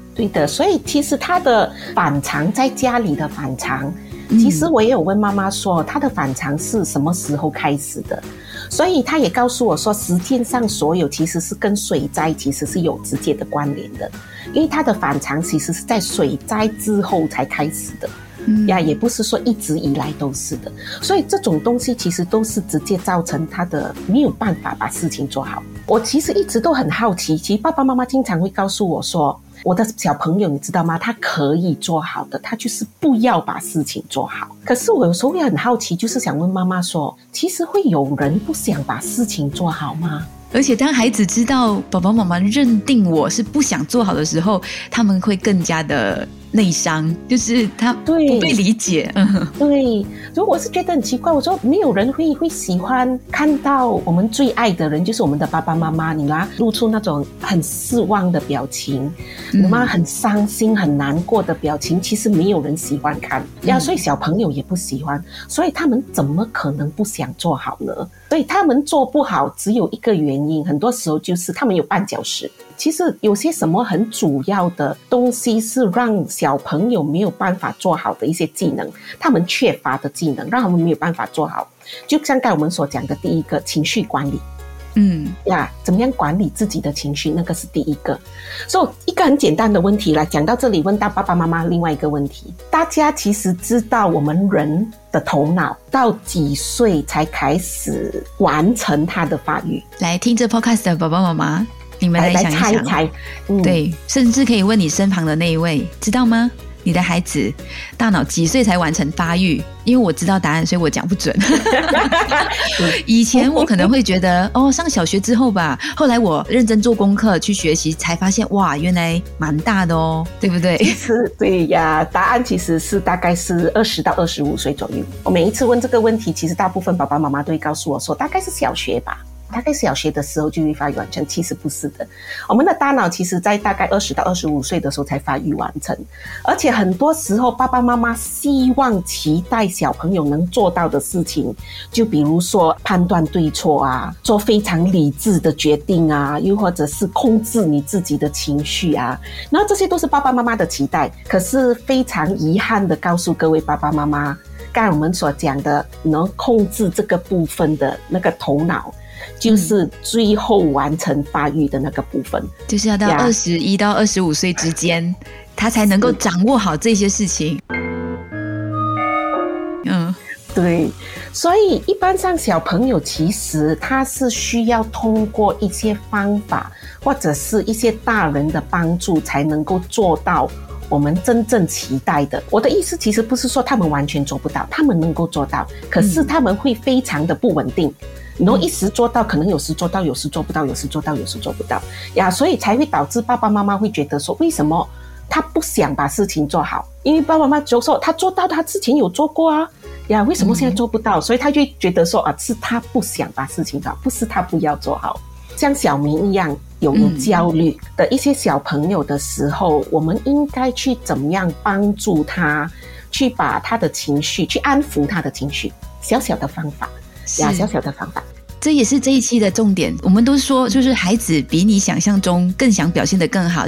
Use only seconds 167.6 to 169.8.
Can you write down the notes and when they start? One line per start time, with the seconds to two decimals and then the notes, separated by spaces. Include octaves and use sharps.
167.70 F2 B3 A4 G6 C7
168.32 A2 D#4 G#6
168.72 D#6
168.97 D5 F5 F#5
169.33 F4 C#5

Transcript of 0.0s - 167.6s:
对的，所以其实他的反常在家里的反常。其实我也有问妈妈说，他的反常是什么时候开始的？所以他也告诉我说，时间上所有其实是跟水灾其实是有直接的关联的，因为他的反常其实是在水灾之后才开始的，呀，也不是说一直以来都是的。所以这种东西其实都是直接造成他的没有办法把事情做好。我其实一直都很好奇，其实爸爸妈妈经常会告诉我说。我的小朋友，你知道吗？他可以做好的，他就是不要把事情做好。可是我有时候会很好奇，就是想问妈妈说，其实会有人不想把事情做好吗？而且当孩子知道爸爸妈妈认定我是不想做好的时候，他们会更加的。内伤就是他不被理解，对。所以我是觉得很奇怪，我说没有人会会喜欢看到我们最爱的人，就是我们的爸爸妈妈，你啦露出那种很失望的表情，你妈很伤心、很难过的表情，其实没有人喜欢看呀。所以小朋友也不喜欢，所以他们怎么可能不想做好呢？所以他们做不好，只有一个原因，很多时候就是他们有绊脚石。其实有些什么很主要的东西是让小朋友没有办法做好的一些技能，他们缺乏的技能，让他们没有办法做好。就像刚才我们所讲的第一个情绪管理，嗯呀，怎么样管理自己的情绪，那个是第一个。所以一个很简单的问题来讲到这里，问到爸爸妈妈另外一个问题：大家其实知道我们人的头脑到几岁才开始完成它的发育？来听这 podcast 的爸爸妈妈。你们来想一想，对，甚至可以问你身旁的那一位，知道吗？你的孩子大脑几岁才完成发育？因为我知道答案，所以我讲不准。以前我可能会觉得，哦，上小学之后吧。后来我认真做功课去学习，才发现，哇，原来蛮大的哦，对不对？是，对呀。答案其实是大概是二十到二十五岁左右。我每一次问这个问题，其实大部分爸爸妈妈都会告诉我说，大概是小学吧。大概小学的时候就会发育完成，其实不是的。我们的大脑其实在大概二十到二十五岁的时候才发育完成，而且很多时候爸爸妈妈希望期待小朋友能做到的事情，就比如说判断对错啊，做非常理智的决定啊，又或者是控制你自己的情绪啊，然后这些都是爸爸妈妈的期待。可是非常遗憾的告诉各位爸爸妈妈，刚才我们所讲的能控制这个部分的那个头脑。就是最后完成发育的那个部分，就是要到二十一到二十五岁之间，他才能够掌握好这些事情。